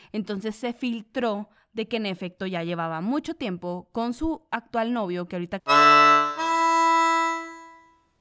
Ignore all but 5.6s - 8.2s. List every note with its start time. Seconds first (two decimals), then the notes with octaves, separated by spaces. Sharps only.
5.69 D3 E5 E6
6.38 E4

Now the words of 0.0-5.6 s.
Entonces se filtró de que en efecto ya llevaba mucho tiempo con su actual novio, que ahorita